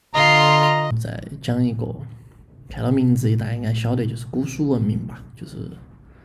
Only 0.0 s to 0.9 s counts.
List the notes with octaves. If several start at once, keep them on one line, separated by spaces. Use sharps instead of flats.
D3 F4 D#5 A#5 C6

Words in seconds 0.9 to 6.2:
再讲一个，看到名字大家应该晓得，就是古蜀文明吧，就是